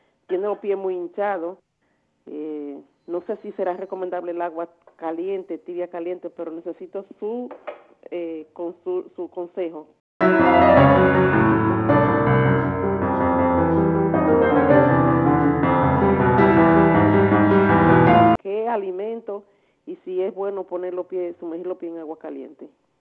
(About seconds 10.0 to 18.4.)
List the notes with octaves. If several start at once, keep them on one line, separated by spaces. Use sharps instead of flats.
F#3 E4 E5
F2
F5
E5
F2 D#5
D5
C#2 C#4 C#5
F#3
F#3
A2
A2
A2
C2 D4 D5
C2
C2
F#2
F#2
G3
F2
F2
F2
E3
G3
G3
F2 D#4 D#5
F2 A#3 A#4
C4 C5
D3 C#4 C#5
C3 D4 D5
E2
E2
D3
D3
F2
C#2
G3
B2
G3 E4 E5
E2
G3
G#2
G3
G#2
G3
E2
B2
A2 F4 F5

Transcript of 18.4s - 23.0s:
¿Qué alimento y si es bueno poner los pies, sumergir los pies en agua caliente?